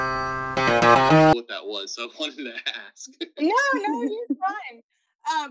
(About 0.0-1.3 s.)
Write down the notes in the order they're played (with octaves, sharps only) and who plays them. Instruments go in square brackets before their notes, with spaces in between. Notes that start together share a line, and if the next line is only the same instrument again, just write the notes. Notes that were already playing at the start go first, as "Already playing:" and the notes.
Already playing: [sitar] C3
C3
A#2
A#2
C3
D#3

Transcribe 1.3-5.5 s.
what that was so i wanted to ask. No no you're fine. Um,